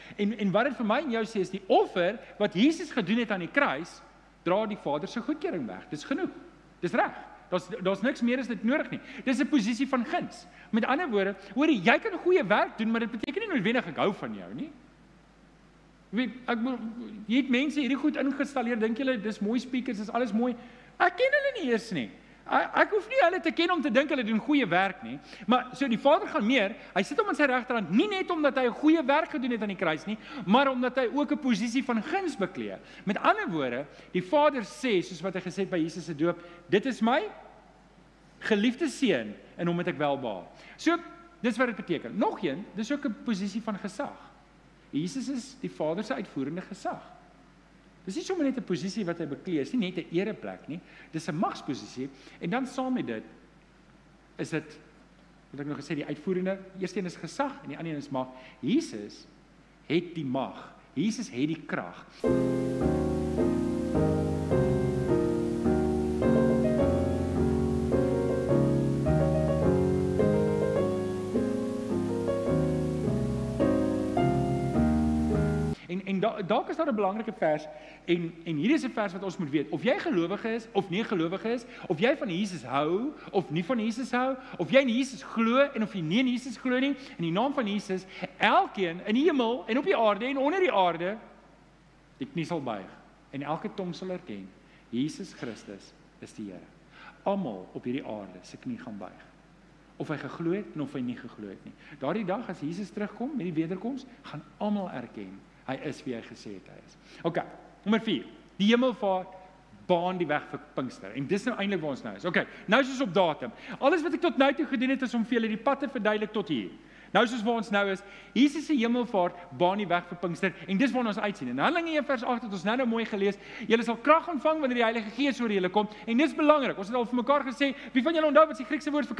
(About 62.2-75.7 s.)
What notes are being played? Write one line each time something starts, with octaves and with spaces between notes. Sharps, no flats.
C3 F3 G#3 C4 C5
D#2 D#3 F#3 C#4
A#2 F3 C4 D#4 C5
F2 D#3 G#3 D#4 A#4
C#2 C3 F#3 C5
A#2 F3 A#3 D#4 A#4
D#2 D#3 F#3
D#2 C#3 F#3 A#3 C5
C5
C5
D#5
F2 C3 F#3 A#3 C#4 C#5
D#2 C#3 F#3 A#3
C3 F#3 A#3 C#4 C5
A#4
C5
C#2 C#3 F3 A#3 D#4 C#5
D#2 D#3 F#3 D#5
C#5
D#5
C#5
F#2 C#3 F#3 C5
G#2 D#3 G#3 C5
A#4
A#4
C5
G#2 F#3 C#4 C#5
A#2 G#3 C4
G#2 F3 C4
A#4
C#5
D#2 D#3 F#3 C4 C#5
C2 A#2 G#3
G#2 F#3 C4 D#4 C#5
C#2 C3 F3 F5
D#2 D#3 A#3 D#4
D#2 D#3 G#3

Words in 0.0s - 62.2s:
En en wat dit vir my en jou sê is die offer wat Jesus gedoen het aan die kruis dra die Vader se goedkeuring weg. Dis genoeg. Dis reg. Daar's daar's niks meer as dit nodig nie. Dis 'n posisie van guns. Met ander woorde, hoor jy, jy kan goeie werk doen, maar dit beteken nie noodwendig ek hou van jou nie. Wie ek jy het mense hierdie goed ingestalleer. Dink julle dis mooi speakers, is alles mooi. Ek ken hulle nie eers nie. Ek hoef nie hulle te ken om te dink hulle doen goeie werk nie. Maar so die Vader gaan meer. Hy sit hom aan sy regterhand nie net omdat hy 'n goeie werk gedoen het aan die kruis nie, maar omdat hy ook 'n posisie van guns beklee. Met ander woorde, die Vader sê soos wat hy gesê het by Jesus se doop, dit is my geliefde seun en hom het ek welbehaag. So, dis wat dit beteken. Nog een, dis ook 'n posisie van gesag. Jesus is die Vader se uitvoerende gesag. Dis nie sommer net 'n posisie wat hy beklee, is nie net 'n ereplek nie. Dis 'n magsposisie en dan saam met dit is dit wat ek nog gesê die uitvoerende, eerste een is gesag en die ander een is mag. Jesus het die mag. Jesus het die krag.